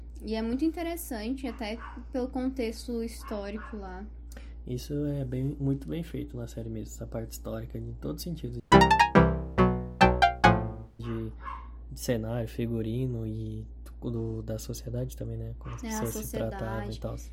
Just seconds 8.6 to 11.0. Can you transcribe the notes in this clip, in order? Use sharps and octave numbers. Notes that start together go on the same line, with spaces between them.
C2 C3 E3 G3 B5
A#5
A5
G#5 A#5
C2 C3 E3 G3
B1 B2 F#3
B1 B2 F#3 G5 A5
F5 G5
A#1 A2 F3 F#5 G#5